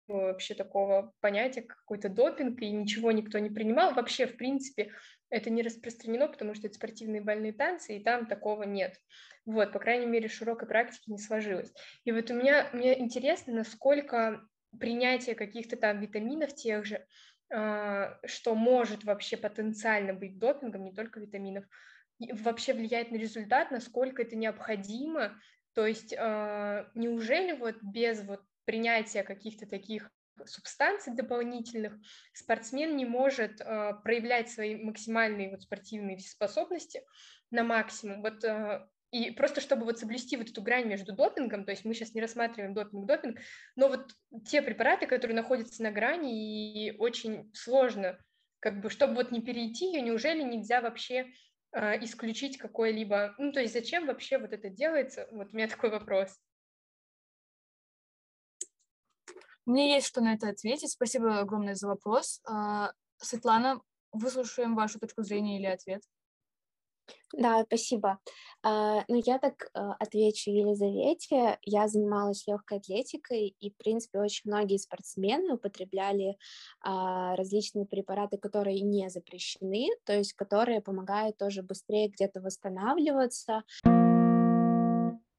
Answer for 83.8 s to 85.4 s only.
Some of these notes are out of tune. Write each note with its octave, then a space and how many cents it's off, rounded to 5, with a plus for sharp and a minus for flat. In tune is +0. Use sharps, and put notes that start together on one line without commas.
F3 +0 A#3 -5